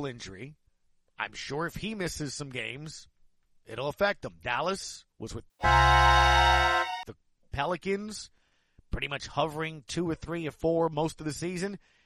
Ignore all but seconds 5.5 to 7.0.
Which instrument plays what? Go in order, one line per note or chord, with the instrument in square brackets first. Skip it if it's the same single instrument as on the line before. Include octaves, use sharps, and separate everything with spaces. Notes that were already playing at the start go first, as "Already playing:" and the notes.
[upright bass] C2 [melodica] F4 C5 E5 [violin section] F#5 A#5 [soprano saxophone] G#5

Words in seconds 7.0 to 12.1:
the Pelicans, pretty much hovering two or three or four most of the season.